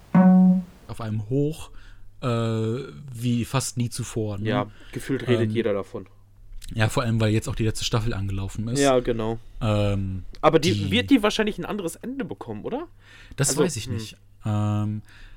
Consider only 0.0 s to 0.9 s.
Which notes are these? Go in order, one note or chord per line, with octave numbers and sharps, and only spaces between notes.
F#3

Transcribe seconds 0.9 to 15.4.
auf einem Hoch äh, wie fast nie zuvor. Ne? Ja, gefühlt redet Ähm, jeder davon. ja, vor allem, weil jetzt auch die letzte Staffel angelaufen ist. Ja, genau. Ähm, Aber die, die- wird die wahrscheinlich ein anderes Ende bekommen, oder? Das Also, weiß ich hm. nicht. Ähm,